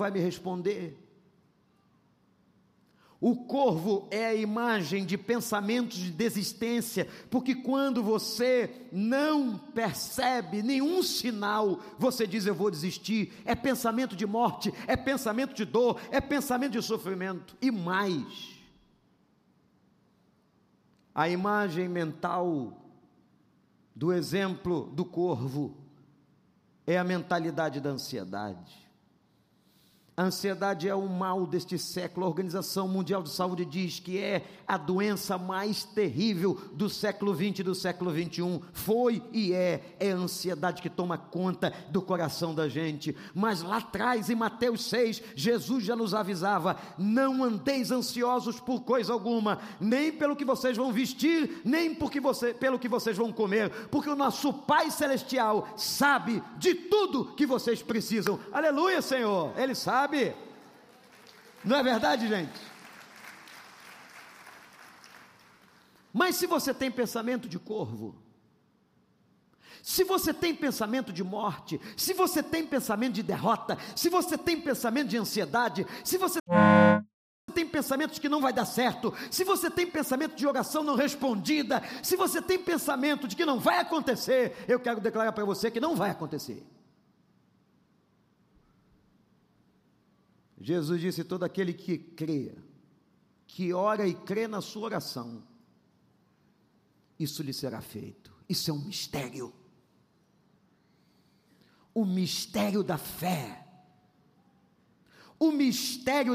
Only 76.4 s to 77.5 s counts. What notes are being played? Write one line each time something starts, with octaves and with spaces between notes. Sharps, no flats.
G#2 F3 G#3